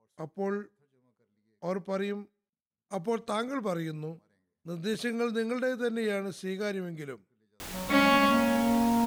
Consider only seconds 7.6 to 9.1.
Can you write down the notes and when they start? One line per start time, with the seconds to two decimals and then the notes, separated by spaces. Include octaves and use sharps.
7.71 F#3
7.89 G#3 C#4
8.04 G#3
8.09 A#3
8.18 G#3
8.27 A#3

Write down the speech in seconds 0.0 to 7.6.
അപ്പോൾ അവർ പറയും അപ്പോൾ താങ്കൾ പറയുന്നു നിർദ്ദേശങ്ങൾ നിങ്ങളുടെ തന്നെയാണ് സ്വീകാര്യമെങ്കിലും